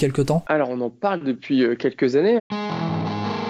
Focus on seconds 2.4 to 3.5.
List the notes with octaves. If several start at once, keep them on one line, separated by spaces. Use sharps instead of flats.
G#3
E3
G#2
G#3
A#3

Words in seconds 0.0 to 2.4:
quelques temps? Alors on en parle depuis quelques années.